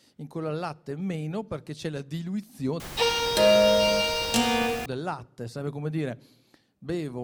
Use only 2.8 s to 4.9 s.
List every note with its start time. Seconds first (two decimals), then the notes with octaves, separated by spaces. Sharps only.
2.98 A#4
3.37 G#2
4.34 A#3 B3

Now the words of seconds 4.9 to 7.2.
del latte, sarebbe come dire bevo